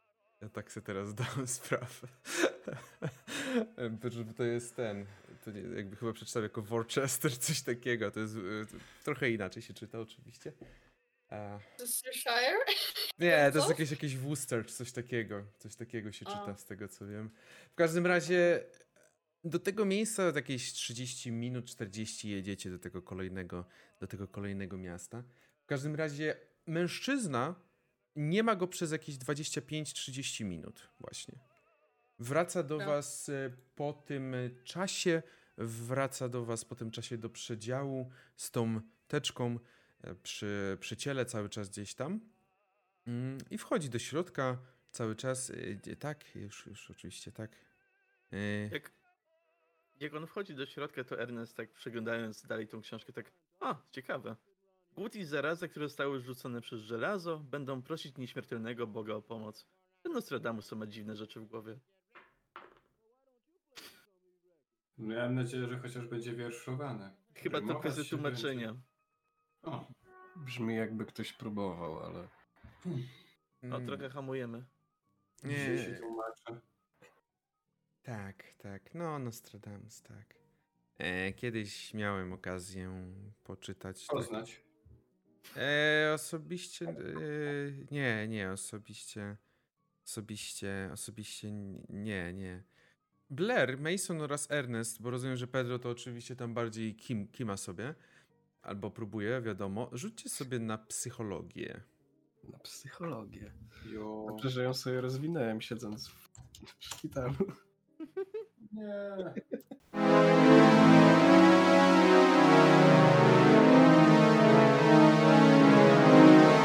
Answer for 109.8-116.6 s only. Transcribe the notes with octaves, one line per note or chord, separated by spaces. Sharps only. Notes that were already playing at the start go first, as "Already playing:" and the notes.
E3 G#3 C4
D#3 A3 C4 E4
A2 E3 C4 D#4
F#3 C#4 E4
F#3 C#4 E4
F#3 C4 D#4
D#3 F#3 C#4 E4
C3 D#3 F#3
C3 D#3 F#3 A3
E3 C4 D#4
D#3 A3 D#4
C#3 E3 A3
D#3 A3 D#4
D#3 A3 C#4
C#3 E3 G#3 C#4
D#3 F#3 C4 D#4
D#3 A3 D#4